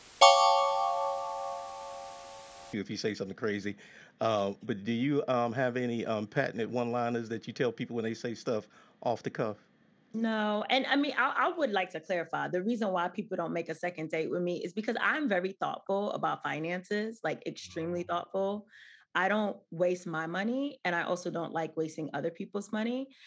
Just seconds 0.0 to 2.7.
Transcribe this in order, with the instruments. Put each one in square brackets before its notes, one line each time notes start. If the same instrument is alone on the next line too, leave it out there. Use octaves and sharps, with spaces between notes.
[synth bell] C#5 F5 G5 A5 C#6 D6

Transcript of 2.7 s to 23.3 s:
you if you say something crazy. Uh, but do you um, have any um, patented one-liners that you tell people when they say stuff off the cuff? No, and I mean, I, I, would like to clarify the reason why people don't make a second date with me is because I'm very thoughtful about finances, like extremely thoughtful. I don't waste my money and I also don't like wasting other people's money.